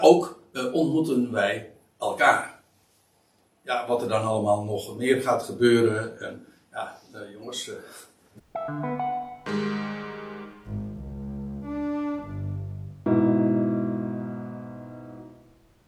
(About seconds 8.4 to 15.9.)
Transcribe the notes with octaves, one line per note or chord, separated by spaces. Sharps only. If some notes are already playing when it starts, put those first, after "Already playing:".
E5
D3
B3
F#5
G#2 D#3 G3 G#3
G#1
C#2
D4
G1
G#2 B2 D#4 E4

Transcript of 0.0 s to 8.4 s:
ook eh, ontmoeten wij elkaar. Ja, wat er dan allemaal nog meer gaat gebeuren. En, ja, jongens,